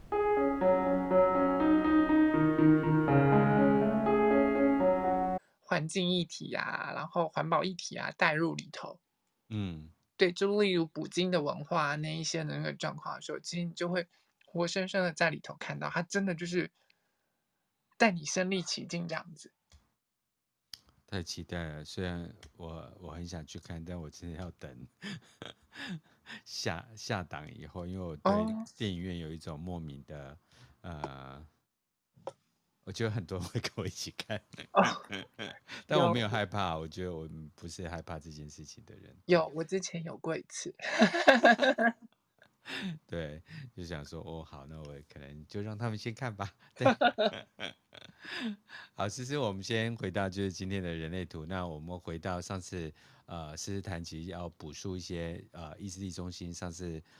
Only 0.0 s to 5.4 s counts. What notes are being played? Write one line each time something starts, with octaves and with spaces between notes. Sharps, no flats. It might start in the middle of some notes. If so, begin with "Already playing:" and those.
G#4
C#4
F#3
C#4
F#3
C#4
D#4
D#4
D#4
D#3
D#3
D#3
C#3
G#3
C#4
A3
G#4
C#4
C#4
F#3
F#4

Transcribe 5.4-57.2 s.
环境议题啊，然后环保议题啊带入里头。嗯，对，就例如捕鲸的文化那一些的那个状况的时候，其实你就会活生生的在里头看到，它真的就是带你身临其境这样子。太期待了！虽然我我很想去看，但我真的要等下下档以后，因为我对电影院有一种莫名的、oh. 呃，我觉得很多人会跟我一起看，oh. 但我没有害怕。我觉得我不是害怕这件事情的人。有，我之前有过一次。对，就想说哦，好，那我可能就让他们先看吧。对，好，思思我们先回到就是今天的人类图。那我们回到上次呃，诗诗谈及要补述一些呃意志力中心上次